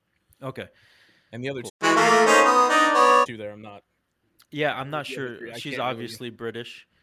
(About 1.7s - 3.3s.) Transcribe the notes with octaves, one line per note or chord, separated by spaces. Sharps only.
E3 G#3 F#4
A3 A#3 F4
C#4 D#4 C5
B3 D#6
D4 D#4
B3 C#5 D5